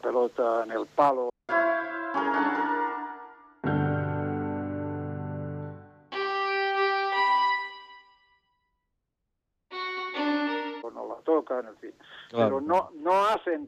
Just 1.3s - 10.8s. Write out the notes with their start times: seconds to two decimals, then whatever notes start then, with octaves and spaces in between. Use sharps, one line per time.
1.49 E4 C5 C#5 F5
2.14 C#4 G#4 A#4
2.34 D4 F#5 A5
2.55 A#4
3.64 G2 B2 D3 F#5 F6 G6
6.12 G4
6.76 G4
7.14 B5
9.71 F#4
10.14 D4
10.48 A#4